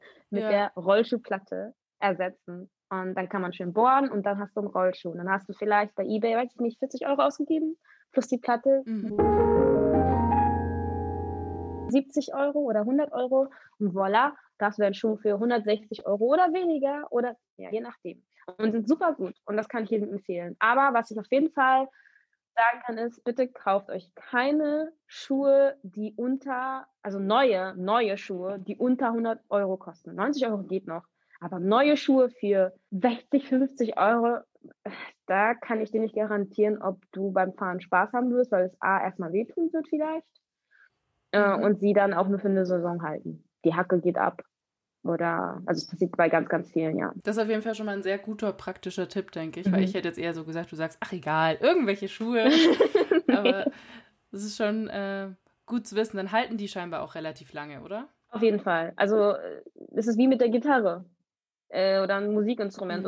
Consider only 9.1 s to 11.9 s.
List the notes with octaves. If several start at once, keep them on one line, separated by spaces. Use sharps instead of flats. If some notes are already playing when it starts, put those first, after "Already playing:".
Already playing: G#3
D#2 G#4
D#2 A#4
C#3 C5
G#3 D#5
F2 G5
A#3 A#5
C3 G#5